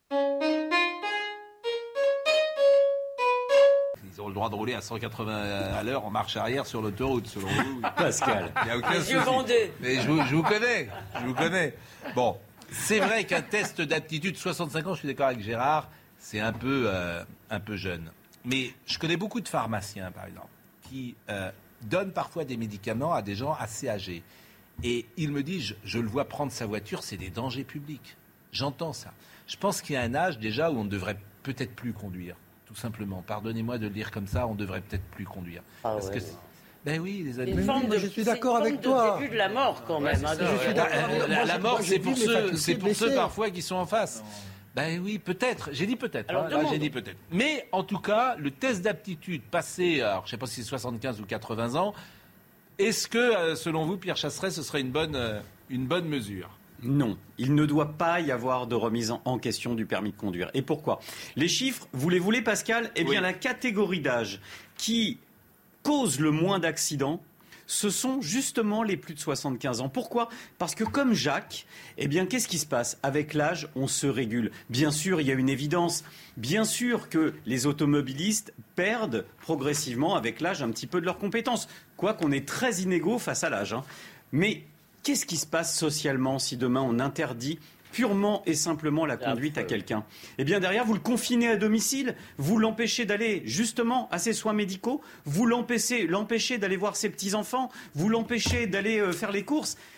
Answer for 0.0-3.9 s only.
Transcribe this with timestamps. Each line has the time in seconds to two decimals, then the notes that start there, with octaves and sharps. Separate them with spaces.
0.11 C#4
0.41 D#4
0.71 F4
1.02 G#4
1.64 A#4
1.95 C#5
2.26 D#5
2.56 C#5
3.18 B4
3.49 C#5